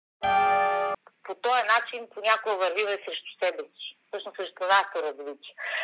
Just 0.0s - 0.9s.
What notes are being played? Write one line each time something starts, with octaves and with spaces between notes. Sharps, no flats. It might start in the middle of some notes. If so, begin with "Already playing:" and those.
G#4 D5 F5 G5 A5